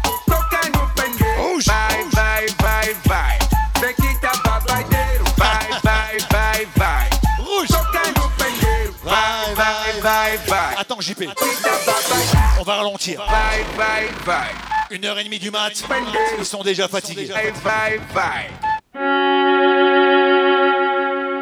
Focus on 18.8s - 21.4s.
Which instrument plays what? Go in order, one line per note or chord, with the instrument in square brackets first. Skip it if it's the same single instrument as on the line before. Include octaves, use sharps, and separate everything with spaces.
[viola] C#4 F#4